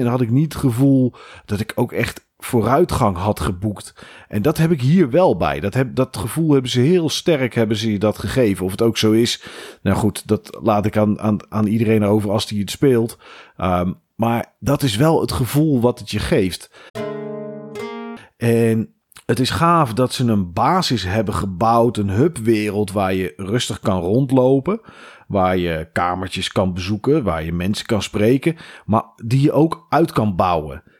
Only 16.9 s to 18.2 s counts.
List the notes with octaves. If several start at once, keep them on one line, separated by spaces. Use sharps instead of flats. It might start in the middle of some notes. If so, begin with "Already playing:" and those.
D3 G#3 A3
A#3 G#4